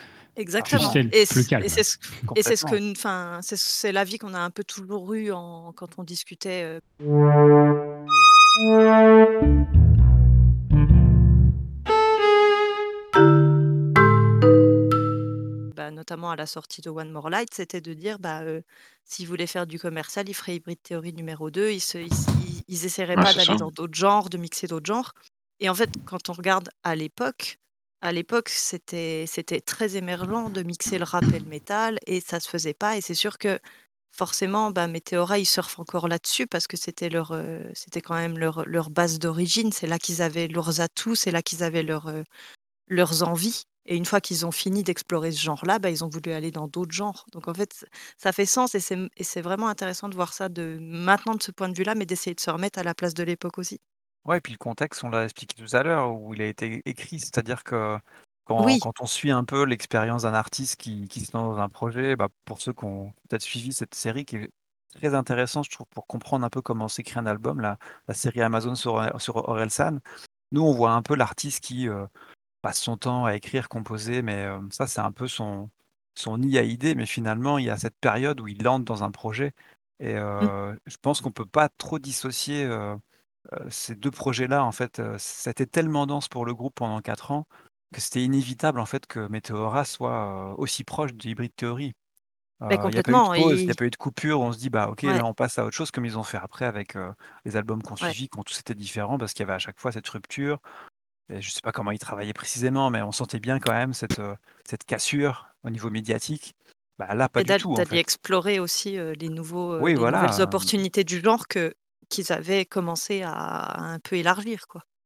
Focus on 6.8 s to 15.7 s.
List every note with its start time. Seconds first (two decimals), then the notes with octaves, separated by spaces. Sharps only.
7.02 D3
8.09 D#6
8.58 A3
9.42 C#2 D4
9.74 D#2 A2
9.98 B1
10.70 A1 D3
10.89 C#2 A#2 F3
11.87 A4
12.20 G#4
13.13 D3 E4 G4 A#5 E6
13.96 A2 G#3 G4 C6 E6 G6
14.42 D#4 B4
14.92 E6